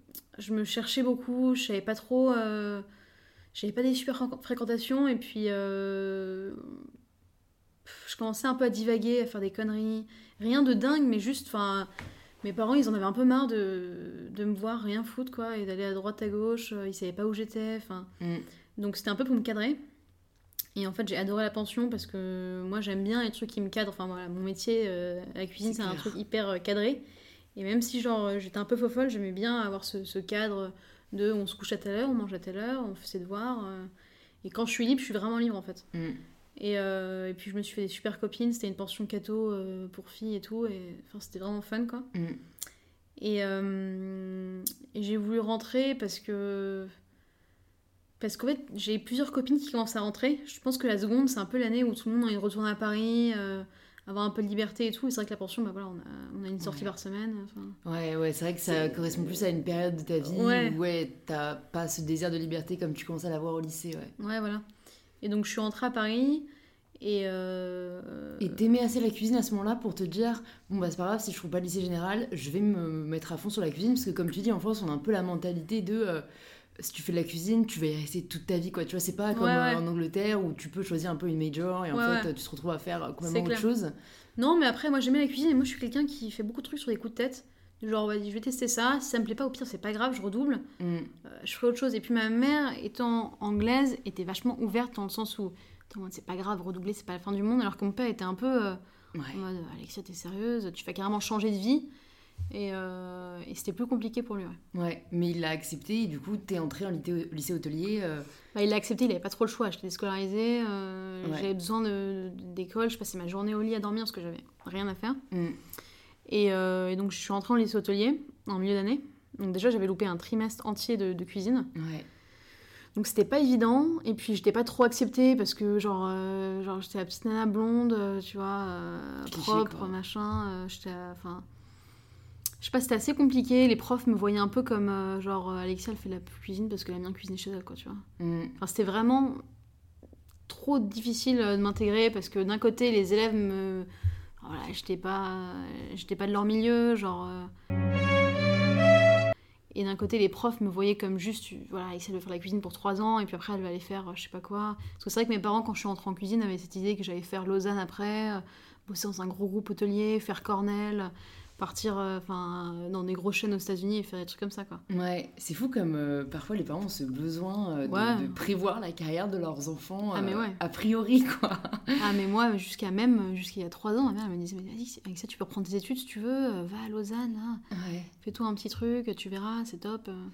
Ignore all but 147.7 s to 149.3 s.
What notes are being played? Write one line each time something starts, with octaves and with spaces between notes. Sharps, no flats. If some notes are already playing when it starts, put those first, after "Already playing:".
Already playing: G2 F#3 C#4
C#5
A2 G3 C#4 D5
E5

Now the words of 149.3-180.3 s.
Et d'un côté, les profs me voyaient comme juste, voilà, Alexia veut faire la cuisine pour 3 ans, et puis après, elle va aller faire je sais pas quoi. Parce que c'est vrai que mes parents, quand je suis entrée en cuisine, avaient cette idée que j'allais faire Lausanne après, bosser dans un gros groupe hôtelier, faire Cornell partir euh, enfin dans des grosses chaînes aux États-Unis et faire des trucs comme ça quoi. Ouais, c'est fou comme euh, parfois les parents ont ce besoin euh, de, prévoir la carrière de leurs enfants ah, mais ouais. a priori quoi. ah mais moi jusqu'à même jusqu'il y a trois ans ma mère me disait mais vas-y avec ça tu peux reprendre tes études si tu veux, va à Lausanne, hein. fais-toi un petit truc, tu verras, c'est top.